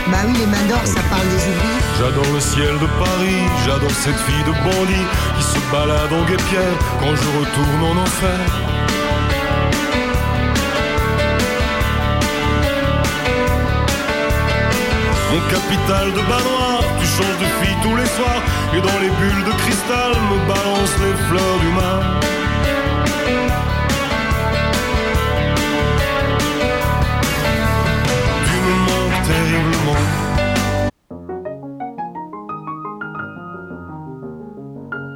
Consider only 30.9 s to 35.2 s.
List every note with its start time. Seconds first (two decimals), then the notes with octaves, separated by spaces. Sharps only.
31.11 F2
31.29 F#3 F#4
31.45 C#3 D#5
31.63 C#4
31.80 A#3 F#5
31.98 F3 G#5
32.15 D#4 A#5
32.32 G#3 C6
32.49 D#3 D#6
32.67 D#4 C#6
32.84 G#3 C6
33.01 D#3 F6
33.15 D#6
33.19 G#1 F6
33.36 F3
33.54 F#2
33.70 F2
33.89 D#3
34.06 C3
34.22 D#2
34.40 G#3
34.57 C#3
34.76 F#1
34.92 C#3 F6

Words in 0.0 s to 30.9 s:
Bah oui, les mains d'or, ça parle des ouvriers. J'adore le ciel de Paris, j'adore cette fille de bandit qui se balade en guépière quand je retourne en enfer. Mon capital de bas tu changes de fille tous les soirs et dans les bulles de cristal me balance les fleurs du mal. Tu me manques terriblement,